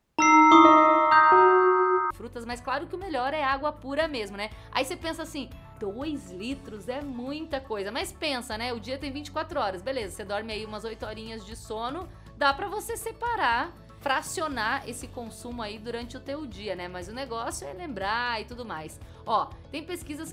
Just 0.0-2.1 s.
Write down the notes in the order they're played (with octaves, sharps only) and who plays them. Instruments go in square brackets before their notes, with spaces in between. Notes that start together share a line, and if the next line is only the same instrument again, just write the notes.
[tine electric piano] D#4 [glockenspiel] A#5 E6 C7
[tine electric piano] D#4 E4 [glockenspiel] C#6 D#6
[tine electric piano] D#5
[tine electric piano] A#5 [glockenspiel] D#6 G6
[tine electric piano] F#4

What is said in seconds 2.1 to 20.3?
frutas, mas claro que o melhor é água pura mesmo, né? Aí você pensa assim: 2 litros é muita coisa. Mas pensa, né? O dia tem 24 horas, beleza? Você dorme aí umas 8 horinhas de sono, dá para você separar fracionar esse consumo aí durante o teu dia, né? Mas o negócio é lembrar e tudo mais. Ó, tem pesquisas